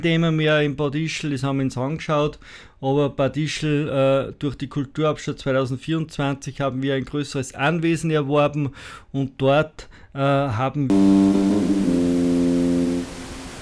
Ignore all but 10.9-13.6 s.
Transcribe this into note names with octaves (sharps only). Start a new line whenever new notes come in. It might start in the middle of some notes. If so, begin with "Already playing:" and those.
Already playing: G2
G2
G#2
F2
G2
F2
F2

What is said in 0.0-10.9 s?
Thema mehr in Bad Ischl, das haben wir uns angeschaut, aber Bad Ischl äh, durch die Kulturabschluss 2024 haben wir ein größeres Anwesen erworben und dort äh, haben